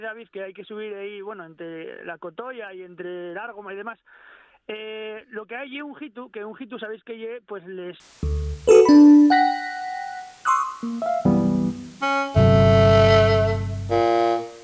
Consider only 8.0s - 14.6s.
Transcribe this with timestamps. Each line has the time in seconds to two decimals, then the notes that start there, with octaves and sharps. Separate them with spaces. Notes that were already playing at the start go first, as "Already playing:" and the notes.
8.23 D2
8.67 F#4 G#4 A4 B4
8.85 D4 B5
9.30 F#5 G5 F#6 A#6 B6
10.45 C6 C#6 D#6 E6 F#6
10.83 A#3
11.02 E5 F5
11.25 C2 F#2 E3 G3 B3
12.02 C#4
12.36 G1 C3 F#3 A3
13.90 A#2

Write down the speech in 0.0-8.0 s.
David, que hay que subir ahí, bueno, entre la Cotoya y entre el Argoma y demás, eh, lo que hay es un hitu, que un hitu sabéis que lle, pues les